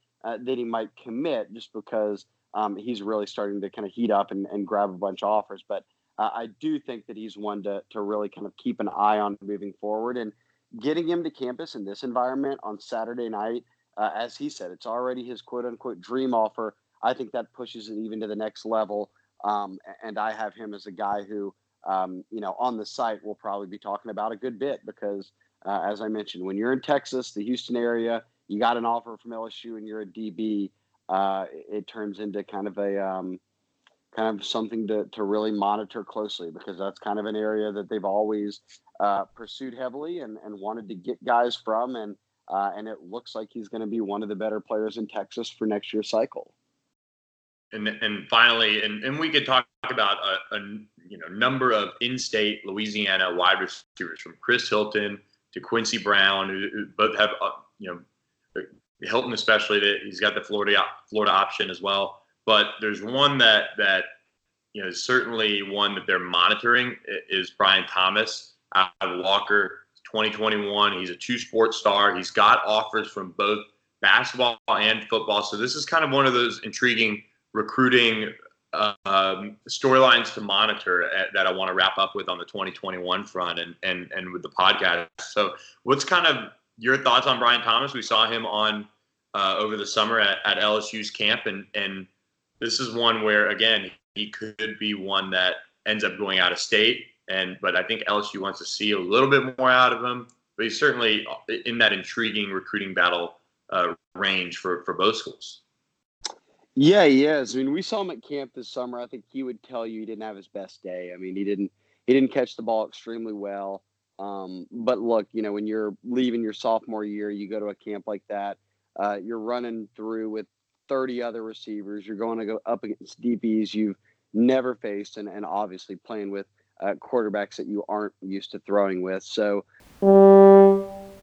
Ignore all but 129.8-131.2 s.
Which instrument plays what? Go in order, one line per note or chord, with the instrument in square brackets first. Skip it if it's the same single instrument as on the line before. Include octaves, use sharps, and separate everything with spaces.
[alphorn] G3